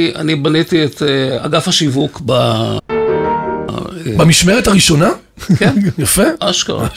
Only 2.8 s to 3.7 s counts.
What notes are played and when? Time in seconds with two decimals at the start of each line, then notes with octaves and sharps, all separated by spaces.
2.89 D#2 A4
3.07 D#3 G3
3.24 D#2 A#4
3.43 D#3 G3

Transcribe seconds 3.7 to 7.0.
במשמרת הראשונה? כן. יפה. אשכרה.